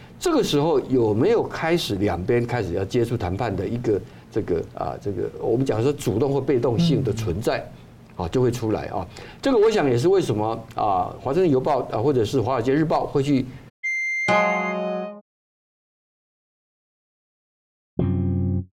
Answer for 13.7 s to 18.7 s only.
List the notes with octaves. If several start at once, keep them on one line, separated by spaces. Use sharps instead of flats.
C7
F3 F#3 G#3 D#5
F#2 C3 F3